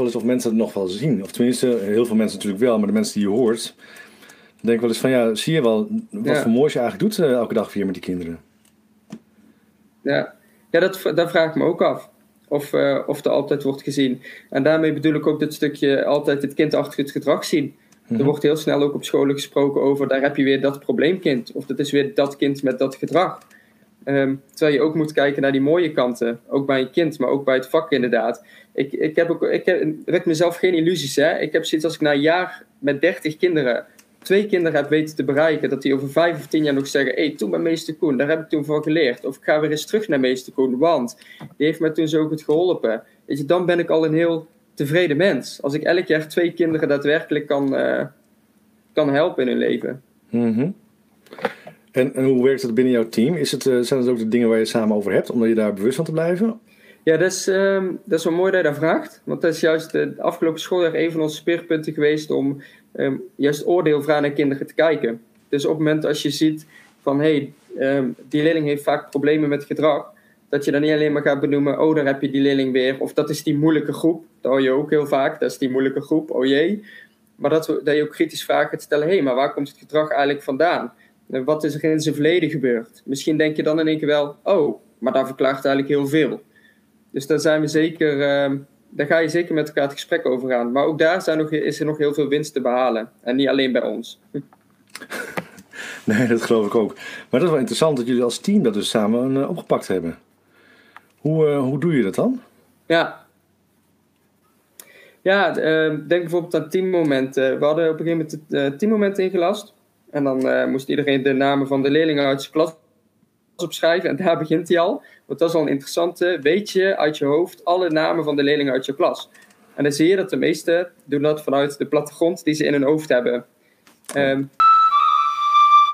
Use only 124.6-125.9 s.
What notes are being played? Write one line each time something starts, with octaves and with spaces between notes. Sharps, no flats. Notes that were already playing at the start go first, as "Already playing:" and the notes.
Already playing: E6
D6
D#6
D6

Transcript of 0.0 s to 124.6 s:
wel eens of mensen het nog wel zien. Of tenminste, heel veel mensen natuurlijk wel, maar de mensen die je hoort, denk wel eens van, ja, zie je wel wat voor moois je eigenlijk doet elke dag weer met die kinderen. Ja, ja dat, dat vraag ik me ook af. Of, of er altijd wordt gezien. En daarmee bedoel ik ook dat stukje altijd het kind achter het gedrag zien. Er mhm. wordt heel snel ook op scholen gesproken over, daar heb je weer dat probleemkind. Of dat is weer dat kind met dat gedrag. Ehm, terwijl je ook moet kijken naar die mooie kanten. Ook bij een kind, maar ook bij het vak inderdaad. Ik, ik heb ook, ik heb, ik mezelf geen illusies. Hè? Ik heb zoiets als ik na een jaar met 30 kinderen twee kinderen heb weten te bereiken, dat die over vijf of tien jaar nog zeggen: Hé, hey, toen bij meester Koen, daar heb ik toen van geleerd. Of ik ga weer eens terug naar meester Koen, want die heeft mij toen zo goed geholpen. Weet je, dan ben ik al een heel tevreden mens. Als ik elk jaar twee kinderen daadwerkelijk kan, uh, kan helpen in hun leven. Mm en, en, hoe werkt het binnen jouw team? Is het, uh, zijn ook de dingen waar je samen over hebt, omdat je daar bewust van te blijven? Ja, dat is, um, dat is wel mooi dat je dat vraagt. Want dat is juist de afgelopen schooljaar een van onze speerpunten geweest om um, juist oordeelvrij naar kinderen te kijken. Dus op het moment als je ziet van hé, hey, um, die leerling heeft vaak problemen met gedrag, dat je dan niet alleen maar gaat benoemen, oh daar heb je die leerling weer, of dat is die moeilijke groep, dat hoor je ook heel vaak, dat is die moeilijke groep, oh jee. Maar dat, dat je ook kritisch vragen gaat stellen, hé, hey, maar waar komt het gedrag eigenlijk vandaan? Wat is er in zijn verleden gebeurd? Misschien denk je dan in één keer wel, oh, maar daar verklaart eigenlijk heel veel. Dus daar zijn we zeker, uh, daar ga je zeker met elkaar het gesprek over gaan. Maar ook daar zijn nog, is er nog heel veel winst te behalen. En niet alleen bij ons. Nee, dat geloof ik ook. Maar dat is wel interessant dat jullie als team dat dus samen uh, opgepakt hebben. Hoe, uh, hoe doe je dat dan? Ja, ja, uh, denk bijvoorbeeld aan teammomenten. We hadden op een gegeven moment het teammoment ingelast. En dan moest iedereen de namen van de leerlingen uit zijn klas opschrijven. En daar begint hij al. Want dat is al een interessante. Weet je uit je hoofd alle namen van de leerlingen uit je klas? En dan zie je dat de meesten doen dat vanuit de plattegrond die ze in hun hoofd hebben. Um,